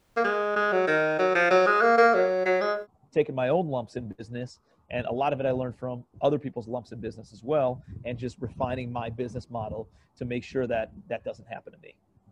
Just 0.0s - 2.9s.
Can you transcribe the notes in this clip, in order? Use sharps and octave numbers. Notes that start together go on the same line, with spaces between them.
A#3
G#3
G#3
F#3
D#3
F#3
F3
F#3
G#3
A#3
A#3
F#3
F#3
G#3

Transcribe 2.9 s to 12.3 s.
taking my own lumps in business and a lot of it I learned from other people's lumps in business as well, and just refining my business model to make sure that that doesn't happen to me.